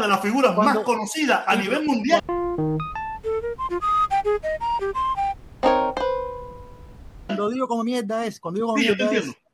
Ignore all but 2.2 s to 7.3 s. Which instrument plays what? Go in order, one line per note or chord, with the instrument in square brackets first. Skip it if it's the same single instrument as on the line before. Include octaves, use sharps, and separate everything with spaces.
[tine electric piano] F4
D#3
D#6
A5
[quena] A4
A#4
C6
F4
D#6
G5
G#4
D#5
A#5
G4
C6
G5
[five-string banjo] C4 D#4 A#4 C#5
B4 C5